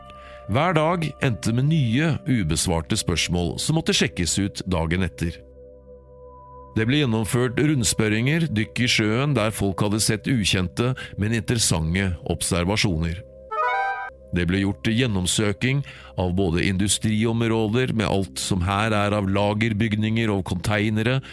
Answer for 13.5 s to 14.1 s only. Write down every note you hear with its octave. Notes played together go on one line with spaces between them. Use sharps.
A4
D#5
B4
F#5
G5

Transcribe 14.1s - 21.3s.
Det ble gjort gjennomsøking av både industriområder med alt som her er av lagerbygninger og konteinere,